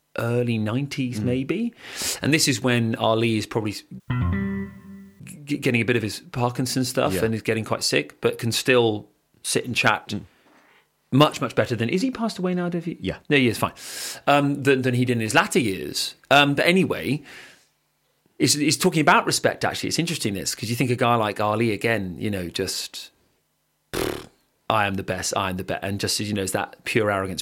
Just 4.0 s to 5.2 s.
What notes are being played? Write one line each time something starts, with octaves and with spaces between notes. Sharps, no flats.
B2
F2
G3